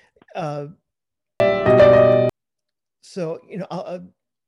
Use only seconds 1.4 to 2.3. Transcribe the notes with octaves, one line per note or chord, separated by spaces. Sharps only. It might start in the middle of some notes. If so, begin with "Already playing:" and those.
Already playing: A#2 G3 D5 E5
B2 G3 D#5
D5
D#5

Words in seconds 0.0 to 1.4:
uh,